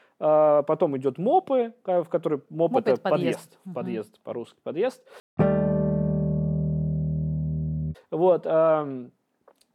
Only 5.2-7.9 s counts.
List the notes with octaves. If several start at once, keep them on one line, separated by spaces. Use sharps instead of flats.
D#2 G3 A3